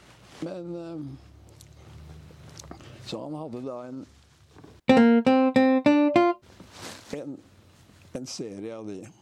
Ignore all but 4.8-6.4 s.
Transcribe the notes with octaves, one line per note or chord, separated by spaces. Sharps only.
C4
A#3
C4
C4
D4
F4